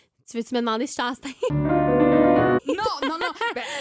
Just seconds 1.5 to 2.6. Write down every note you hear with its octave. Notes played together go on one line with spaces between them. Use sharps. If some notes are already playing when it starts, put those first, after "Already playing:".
Already playing: D2 D3 F#3 D4
D#4
F4
B3
D4
D#4
F4
B2 G#3 B3 F#4